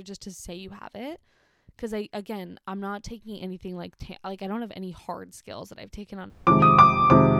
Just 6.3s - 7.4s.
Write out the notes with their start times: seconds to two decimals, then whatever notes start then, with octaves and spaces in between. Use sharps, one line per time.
6.47 F2 C3 D#3 G#3 D6
6.62 D#6
6.79 D6
7.10 F2 C3 D#3 G#3 D6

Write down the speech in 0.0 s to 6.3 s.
just to say you have it because I again I'm not taking anything like ta- like I don't have any hard skills that I've taken out